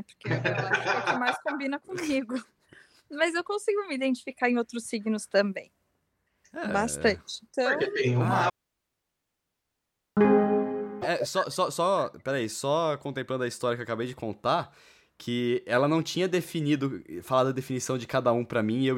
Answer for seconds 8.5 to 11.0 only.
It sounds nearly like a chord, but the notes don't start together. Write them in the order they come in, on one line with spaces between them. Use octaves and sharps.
G#3 G#4 C4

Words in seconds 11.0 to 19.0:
Ah, é, só, só, só. Peraí, só contemplando a história que eu acabei de contar. Que ela não tinha definido, falado a definição de cada um pra mim e eu